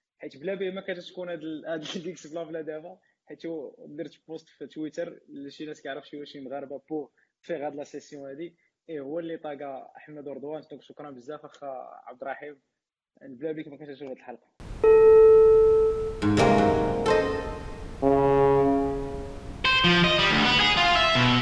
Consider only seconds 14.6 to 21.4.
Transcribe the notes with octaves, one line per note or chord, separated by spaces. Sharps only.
A4
G#2
C3 G3 G#3 A#3 C4 C#4
F#2
A4 C5 D#5
C#3
C5
F3
D#5
G3
D2
B3
G#4
F4
E5
B2